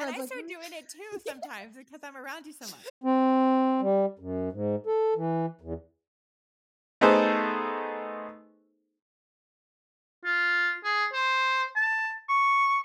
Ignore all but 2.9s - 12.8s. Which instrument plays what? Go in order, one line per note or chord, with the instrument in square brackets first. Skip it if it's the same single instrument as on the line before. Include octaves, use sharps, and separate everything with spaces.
[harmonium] C4
G3
F#2
G#2
A4
E3
E2
[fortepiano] A3 B3 D#4 G#4 A4 C5
[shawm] F4
G#4
C5
A5
C#6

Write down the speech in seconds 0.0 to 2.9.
And I like, start doing it too sometimes because I'm around you so much.